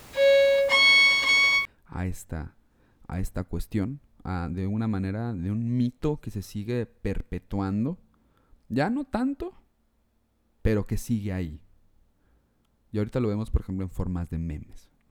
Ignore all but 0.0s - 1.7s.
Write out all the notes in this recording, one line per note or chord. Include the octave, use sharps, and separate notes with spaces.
C#5
C#6
C#6